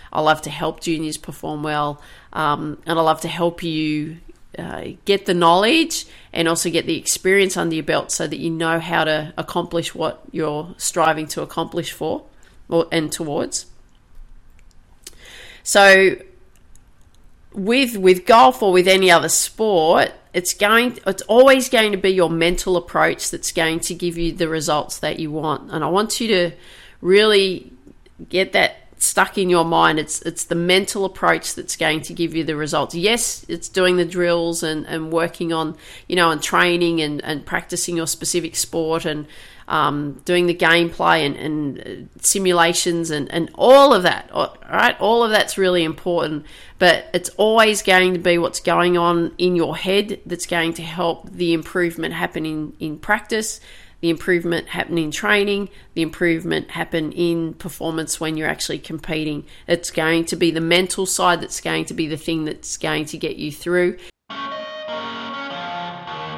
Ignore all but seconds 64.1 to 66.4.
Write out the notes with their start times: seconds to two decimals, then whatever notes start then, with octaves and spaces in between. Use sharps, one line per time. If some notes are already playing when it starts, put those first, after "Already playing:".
64.30 A3 C#4
64.52 D#5
64.89 A#3 C#4
65.34 C#4
65.50 C#2 F3
66.07 D#2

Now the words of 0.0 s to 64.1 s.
I love to help juniors perform well, um, and I love to help you uh, get the knowledge and also get the experience under your belt so that you know how to accomplish what you're striving to accomplish for or, and towards. So with with golf or with any other sport, it's going it's always going to be your mental approach that's going to give you the results that you want. And I want you to really get that stuck in your mind. It's it's the mental approach that's going to give you the results. Yes, it's doing the drills and, and working on you know and training and, and practicing your specific sport and um, doing the gameplay and, and simulations and, and all of that. All right, all of that's really important. But it's always going to be what's going on in your head that's going to help the improvement happen in, in practice the improvement happen in training, the improvement happen in performance when you're actually competing. It's going to be the mental side that's going to be the thing that's going to get you through.